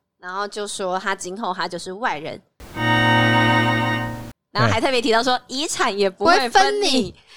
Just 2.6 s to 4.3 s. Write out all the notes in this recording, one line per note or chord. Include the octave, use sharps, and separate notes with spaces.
A#2 C4 D#4 F#5 A#5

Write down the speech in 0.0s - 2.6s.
然后就说他今后他就是外人，